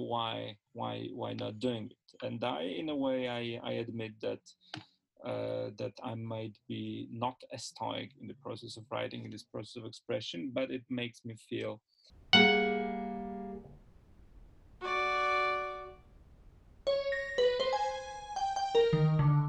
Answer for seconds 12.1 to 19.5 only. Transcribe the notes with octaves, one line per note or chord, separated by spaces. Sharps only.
G3 A#3 G#4 F#5
F#4 D5
C#5
A#6
B4
C5
G#5
G5
G5
A#4
D#3
D3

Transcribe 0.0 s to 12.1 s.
why why why not doing it? And I, in a way, I I admit that uh, that I might be not as stoic in the process of writing, in this process of expression, but it makes me feel.